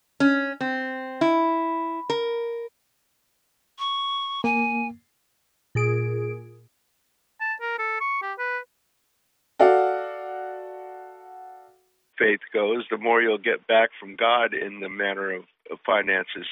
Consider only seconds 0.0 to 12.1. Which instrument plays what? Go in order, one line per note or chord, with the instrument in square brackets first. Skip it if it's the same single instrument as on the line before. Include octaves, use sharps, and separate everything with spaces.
[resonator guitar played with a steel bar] C#4
C4
E4
A#4
[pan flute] C#6
[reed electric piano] A#3 [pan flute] G#5
[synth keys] A#2 G#4 D7
[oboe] A5
A#4
A4
C#6
G4
B4
[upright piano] F#4 A4 D5 F5 F#5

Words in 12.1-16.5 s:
faith goes, the more you'll get back from God in the matter of, of finances.